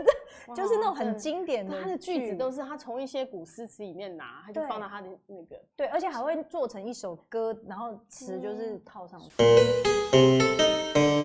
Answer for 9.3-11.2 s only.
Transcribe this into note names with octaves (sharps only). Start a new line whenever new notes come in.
A#2
B4
G#4
C3
A4
D#4
D3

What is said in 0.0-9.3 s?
对， 就是那种很经典的，他的句子都是他从一些古诗词里面拿，他就放到他的那个，对，而且还会做成一首歌，然后词就是套上去。